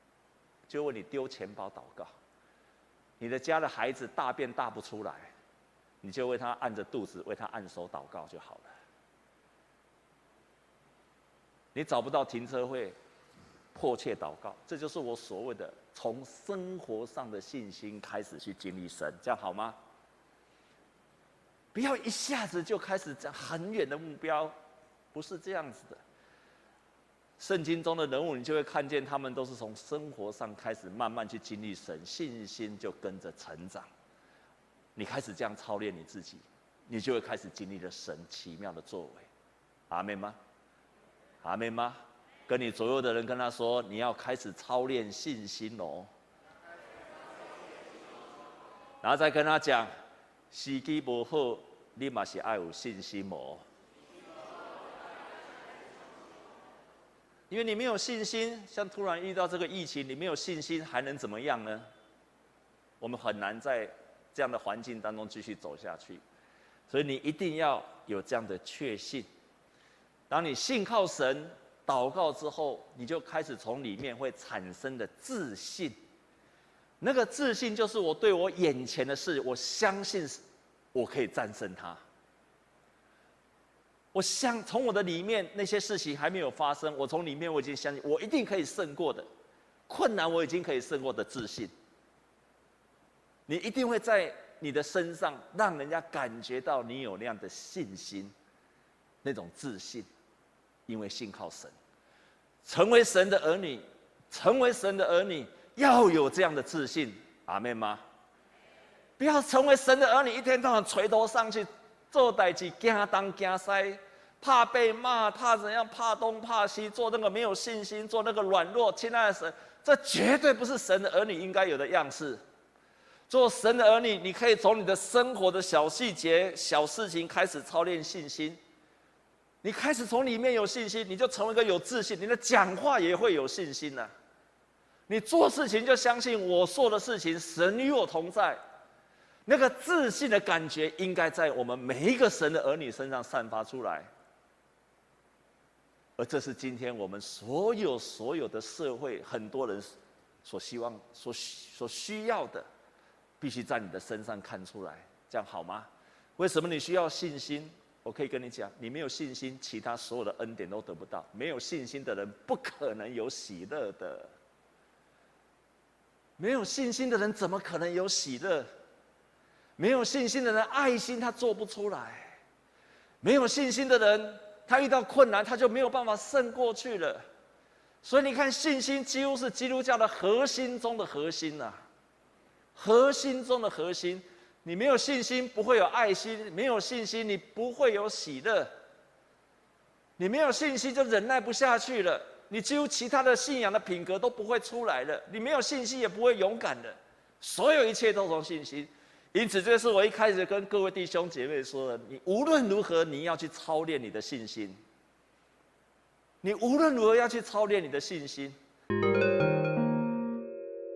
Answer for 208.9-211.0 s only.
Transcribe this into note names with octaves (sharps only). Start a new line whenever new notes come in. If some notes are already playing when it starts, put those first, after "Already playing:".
Already playing: G#2 F4 G4
G3 A#4
C5
C#5
D#3 C5
C5
A#3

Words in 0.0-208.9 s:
就问你丢钱包祷告，你的家的孩子大便大不出来，你就为他按着肚子，为他按手祷告就好了。你找不到停车位，迫切祷告，这就是我所谓的从生活上的信心开始去经历神，这样好吗？不要一下子就开始这样很远的目标，不是这样子的。圣经中的人物，你就会看见他们都是从生活上开始慢慢去经历神，信心就跟着成长。你开始这样操练你自己，你就会开始经历了神奇妙的作为。阿门吗？阿门吗？跟你左右的人跟他说，你要开始操练信心哦。然后再跟他讲，时机不好，你嘛是爱有信心哦。因为你没有信心，像突然遇到这个疫情，你没有信心还能怎么样呢？我们很难在这样的环境当中继续走下去，所以你一定要有这样的确信。当你信靠神、祷告之后，你就开始从里面会产生的自信。那个自信就是我对我眼前的事，我相信我可以战胜它。我相从我的里面那些事情还没有发生，我从里面我已经相信我一定可以胜过的困难，我已经可以胜过的自信。你一定会在你的身上让人家感觉到你有那样的信心，那种自信。因为信靠神，成为神的儿女，成为神的儿女要有这样的自信，阿门吗？不要成为神的儿女，一天到晚垂头丧气，做代志惊东惊西，怕被骂，怕怎样，怕东怕西，做那个没有信心，做那个软弱。亲爱的神，这绝对不是神的儿女应该有的样式。做神的儿女，你可以从你的生活的小细节、小事情开始操练信心。你开始从里面有信心，你就成为一个有自信，你的讲话也会有信心了。你做事情就相信我做的事情，神与我同在，那个自信的感觉应该在我们每一个神的儿女身上散发出来。而这是今天我们所有所有的社会很多人所希望、所所需要的，必须在你的身上看出来，这样好吗？为什么你需要信心？我可以跟你讲，你没有信心，其他所有的恩典都得不到。没有信心的人不可能有喜乐的。没有信心的人怎么可能有喜乐？没有信心的人，爱心他做不出来。没有信心的人，他遇到困难他就没有办法胜过去了。所以你看，信心几乎是基督教的核心中的核心呐、核心中的核心。你没有信心，不会有爱心；没有信心，你不会有喜乐。你没有信心，就忍耐不下去了。你几乎其他的信仰的品格都不会出来了。你没有信心，也不会勇敢的。所有一切都从信心。因此，这是我一开始跟各位弟兄姐妹说的：你无论如何，你要去操练你的信心。你无论如何要去操练你的信心，